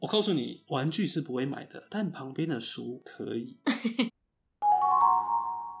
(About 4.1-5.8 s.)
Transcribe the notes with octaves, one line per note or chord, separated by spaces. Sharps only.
G#5
F#5
C#6
C6
A#5